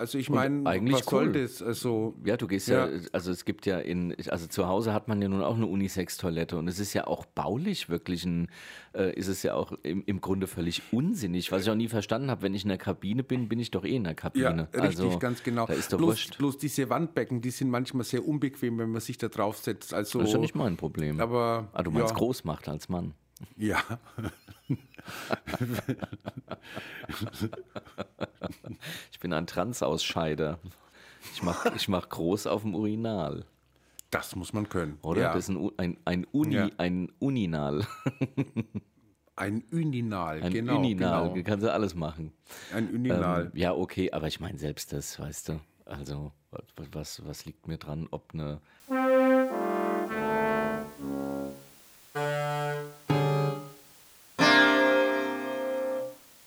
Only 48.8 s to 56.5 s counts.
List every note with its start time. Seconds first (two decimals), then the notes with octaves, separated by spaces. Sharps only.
48.91 C4
49.51 G3 A3 D#4 F4
50.08 G#1 D2 A3
50.99 C#2 C#4
52.15 D3
53.10 D3 G3 C#4 G#4
54.39 C3 A#3 D4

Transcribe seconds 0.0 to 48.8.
Also ich meine, eigentlich was soll cool. das? Also Ja, du gehst ja. Ja. also es gibt ja in, also zu Hause hat man ja nun auch eine Unisex-Toilette und es ist ja auch baulich wirklich ein, äh, ist es ja auch im, im Grunde völlig unsinnig. Was ich auch nie verstanden habe, wenn ich in der Kabine bin, bin ich doch eh in der Kabine. Ja, richtig, also, ganz genau. Da ist doch bloß, wurscht. bloß diese Wandbecken, die sind manchmal sehr unbequem, wenn man sich da draufsetzt. Also, Das ist ja nicht mein Problem. Aber, ah, du meinst ja. groß macht als Mann. Ja, Ich bin ein Transausscheider. Ich mach, ich mach groß auf dem Urinal, das muss man können. oder? Ja. Das ist ein, ein, ein Uni, Ja. ein Uninal. Ein Uninal, Ein genau. Uninal, genau. kannst du alles machen. Ein Uninal. Ähm, ja, okay, aber ich meine selbst das, weißt du. Also, was, was, was liegt mir dran, ob eine